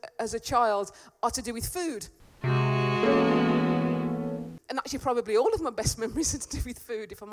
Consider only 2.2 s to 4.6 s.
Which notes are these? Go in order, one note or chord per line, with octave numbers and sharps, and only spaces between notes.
C3 G#3 F#4
E3 A#3 B3 C#4 A4